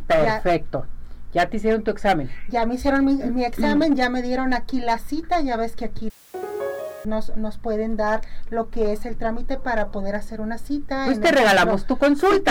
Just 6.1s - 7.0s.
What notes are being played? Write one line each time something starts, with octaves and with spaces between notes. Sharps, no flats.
F#4
G#4
C#5
D#5